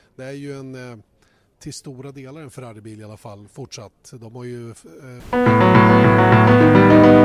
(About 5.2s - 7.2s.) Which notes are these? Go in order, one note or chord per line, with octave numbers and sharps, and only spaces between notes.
B3
A2
F#3
A2
B3
A2
F#3
A2
B3
D#3
G3
D#4
B3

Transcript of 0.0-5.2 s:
Det är ju en eh, till stora delar en Ferrari-bil i alla fall fortsatt. De har ju eh,